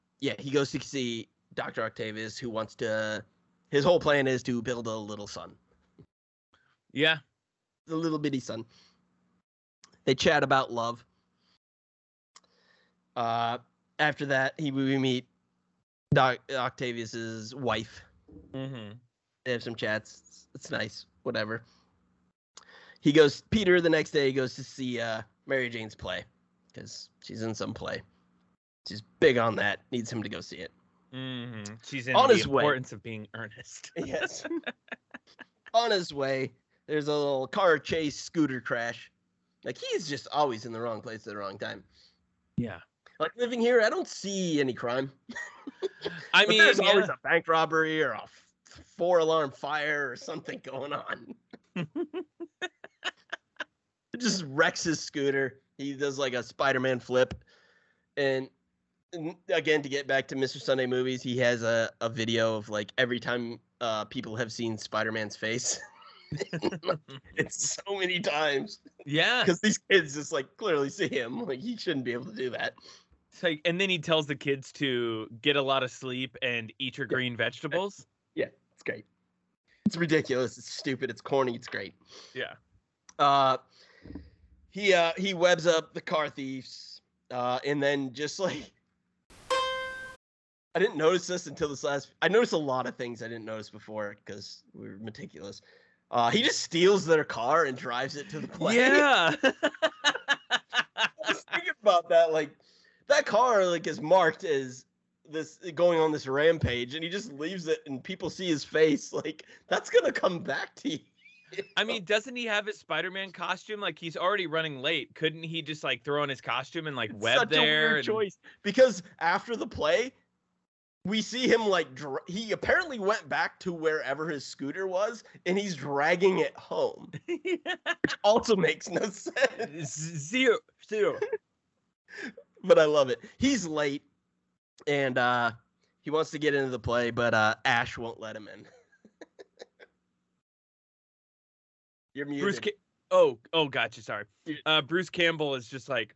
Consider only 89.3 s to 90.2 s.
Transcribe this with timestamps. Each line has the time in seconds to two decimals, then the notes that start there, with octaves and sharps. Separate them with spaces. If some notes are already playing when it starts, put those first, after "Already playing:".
89.50 C5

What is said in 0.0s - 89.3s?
yeah, he goes to see Dr. Octavius, who wants to his whole plan is to build a little sun. Yeah. The little bitty sun. They chat about love. Uh after that, he we meet Doc Octavius's wife, Mm-hmm. they have some chats. It's, it's nice. Whatever. He goes. Peter the next day he goes to see uh, Mary Jane's play because she's in some play. She's big on that. Needs him to go see it. Mm-hmm. She's in On the his way. importance of being earnest. Yes. on his way, there's a little car chase, scooter crash. Like he's just always in the wrong place at the wrong time. Yeah. Like living here, I don't see any crime. I mean, there's yeah. always a bank robbery or a f- four alarm fire or something going on. it just wrecks his scooter. He does like a Spider-Man flip, and, again to get back to Mr. Sunday movies, he has a, a video of like every time uh, people have seen Spider-Man's face. it's so many times yeah. because these kids just like clearly see him. Like he shouldn't be able to do that. It's like, and then he tells the kids to get a lot of sleep and eat your green vegetables. Yeah, it's great. It's ridiculous. It's stupid. It's corny. It's great. Yeah. Uh, he uh he webs up the car thieves, uh, and then just like